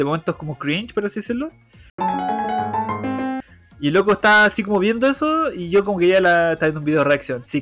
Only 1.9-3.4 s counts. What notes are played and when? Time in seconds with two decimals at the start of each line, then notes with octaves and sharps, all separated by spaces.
1.98 F#3 A5
2.08 G#5
2.13 C#4
2.19 F#5
2.29 A3 G#5
2.39 G#5
2.44 A3 F#5
2.58 G#2 G#5
2.73 A3 A5
2.89 G#2 C6
3.04 C4
3.19 C4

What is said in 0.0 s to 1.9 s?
momentos como cringe, por así decirlo.